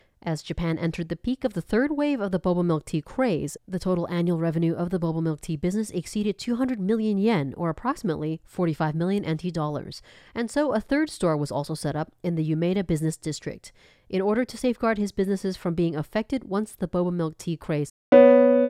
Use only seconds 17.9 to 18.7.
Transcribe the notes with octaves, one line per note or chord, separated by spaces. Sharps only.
B3 C#5